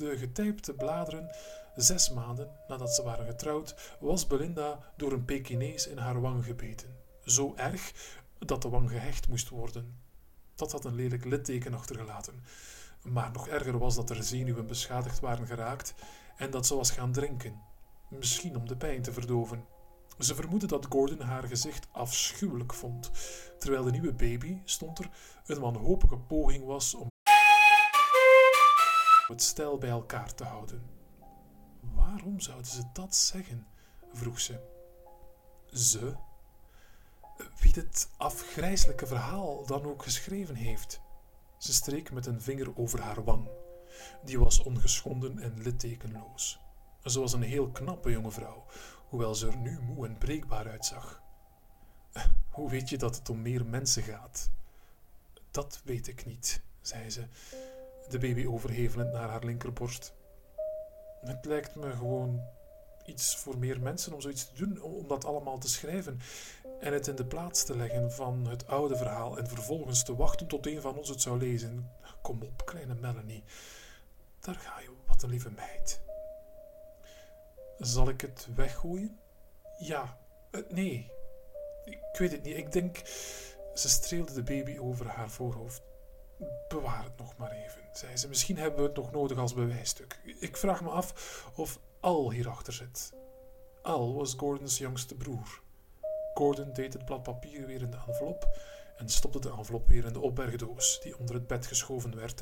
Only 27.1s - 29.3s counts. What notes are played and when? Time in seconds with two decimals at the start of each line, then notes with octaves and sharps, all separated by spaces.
27.27 G#5
27.94 D6
28.13 C5
28.53 D6
28.77 E6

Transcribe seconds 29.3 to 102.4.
het stijl bij elkaar te houden. Waarom zouden ze dat zeggen? vroeg ze. Ze? Wie dit afgrijzelijke verhaal dan ook geschreven heeft. Ze streek met een vinger over haar wang. Die was ongeschonden en littekenloos. Ze was een heel knappe jonge vrouw, hoewel ze er nu moe en breekbaar uitzag. Hoe weet je dat het om meer mensen gaat? Dat weet ik niet, zei ze, de baby overhevelend naar haar linkerborst. Het lijkt me gewoon iets voor meer mensen om zoiets te doen, om, dat allemaal te schrijven en het in de plaats te leggen van het oude verhaal en vervolgens te wachten tot een van ons het zou lezen. Kom op, kleine Melanie. Daar ga je, wat een lieve meid. Zal ik het weggooien? Ja, uh, nee. Ik weet het niet. Ik denk. Ze streelde de baby over haar voorhoofd. Bewaar het nog maar even, zei ze. Misschien hebben we het nog nodig als bewijsstuk. Ik vraag me af of Al hierachter zit. Al was Gordons jongste broer. Gordon deed het blad papier weer in de envelop en stopte de envelop weer in de opbergdoos die onder het bed geschoven werd